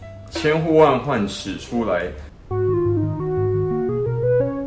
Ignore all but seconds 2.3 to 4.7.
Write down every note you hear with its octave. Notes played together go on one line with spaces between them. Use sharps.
G#2 F#4
D#3
F4
G#2
D#4
D#3
D#3 F#4
G#2
D#3
A#3
B2 G#4
B2 A#4
B2 B4
C#4 C#5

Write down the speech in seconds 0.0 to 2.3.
千呼万唤始出来，